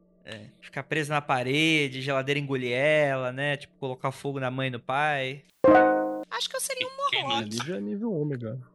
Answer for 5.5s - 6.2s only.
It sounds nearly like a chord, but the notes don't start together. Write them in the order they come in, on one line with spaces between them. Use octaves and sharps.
C5 D#4 D#5 F#5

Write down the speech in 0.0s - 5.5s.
É, ficar presa na parede, geladeira engolir ela, né? Tipo, colocar fogo na mãe e no pai.